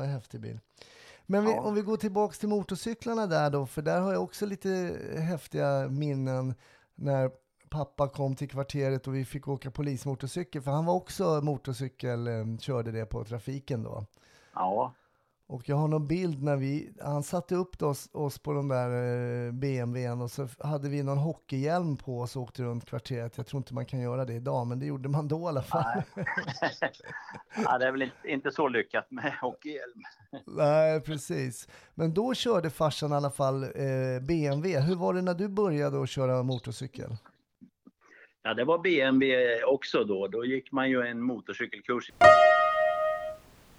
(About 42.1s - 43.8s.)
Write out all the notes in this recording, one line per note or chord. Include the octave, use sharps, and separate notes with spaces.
D#5 F5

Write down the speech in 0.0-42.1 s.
en häftig bil. Men vi, Ja. om vi går tillbaks till motorcyklarna där då, för där har jag också lite häftiga minnen när pappa kom till kvarteret och vi fick åka polismotorcykel, för han var också motorcykel, eh, körde det på trafiken då. Ja, Och jag har någon bild när vi, han satte upp oss, oss på de där eh, BMWn och så hade vi någon hockeyhjälm på oss och åkte runt kvarteret. Jag tror inte man kan göra det idag, men det gjorde man då i alla fall. ja det är väl inte, inte så lyckat med hockeyhjälm. Nej, precis. Men då körde farsan i alla fall eh, BMW. Hur var det när du började att köra motorcykel? Ja, det var BMW också då. Då gick man ju en motorcykelkurs